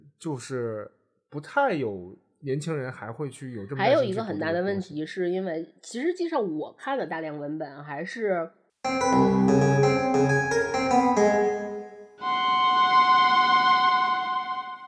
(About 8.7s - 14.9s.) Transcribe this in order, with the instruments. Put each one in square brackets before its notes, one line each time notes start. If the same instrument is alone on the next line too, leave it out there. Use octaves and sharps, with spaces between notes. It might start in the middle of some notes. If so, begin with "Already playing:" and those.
[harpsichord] C4
B4
C2
C#3
C#3
C4
C#3
G#5
A#4
C4
B3
G#3
[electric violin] F#5 C6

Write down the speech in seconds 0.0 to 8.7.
就是不太有年轻人还会去有这么还有一个很大的问题，是因为其实际上我看的大量文本还是